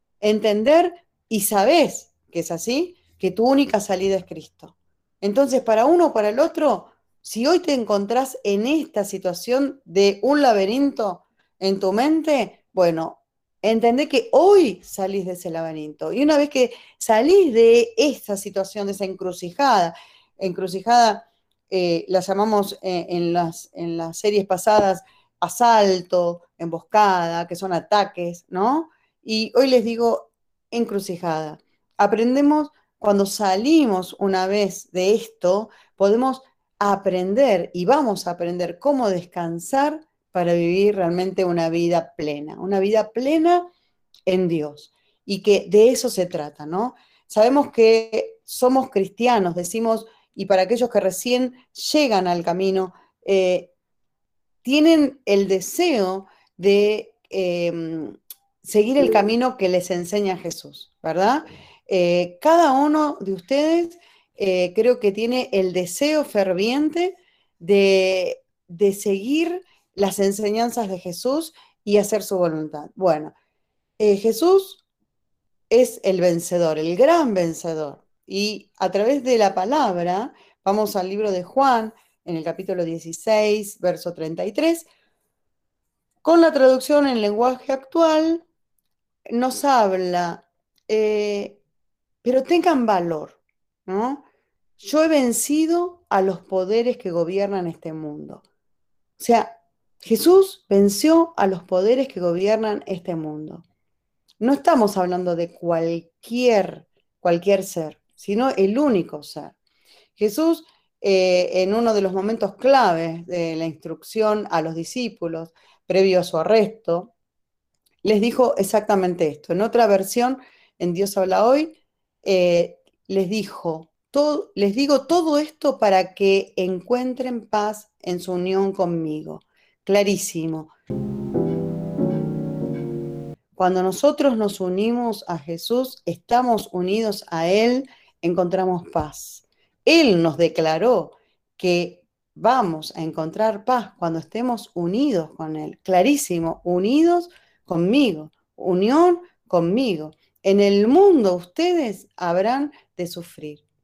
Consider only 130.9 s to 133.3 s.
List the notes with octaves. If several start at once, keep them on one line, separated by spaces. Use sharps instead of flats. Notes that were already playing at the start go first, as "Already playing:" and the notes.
Already playing: C#2 C3 F3 G#3 C4
G2 E3 G3 B3
D#3 F#3 A3 C#4
D3 F3 A#3 C#4 F4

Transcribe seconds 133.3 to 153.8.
Cuando nosotros nos unimos a Jesús, estamos unidos a Él, encontramos paz. Él nos declaró que vamos a encontrar paz cuando estemos unidos con Él. Clarísimo, unidos conmigo, unión conmigo. En el mundo ustedes habrán de sufrir,